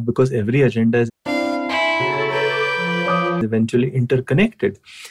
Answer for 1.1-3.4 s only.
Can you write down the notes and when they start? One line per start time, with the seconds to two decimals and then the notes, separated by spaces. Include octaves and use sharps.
1.26 C4 D4 E4 F5
1.69 E4 G#5 C6
1.99 C#3 F#4 A4 C#5 A5 A#5
2.30 B4 G5 A#5 D6
2.75 F3
3.06 C#5 D6 D#6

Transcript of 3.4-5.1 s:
eventually interconnected.